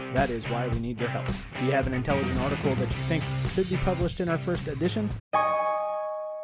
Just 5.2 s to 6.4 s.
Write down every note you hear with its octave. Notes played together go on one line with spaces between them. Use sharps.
D#5 G#5 C#6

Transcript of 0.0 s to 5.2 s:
That is why we need your help. Do you have an intelligent article that you think should be published in our first edition?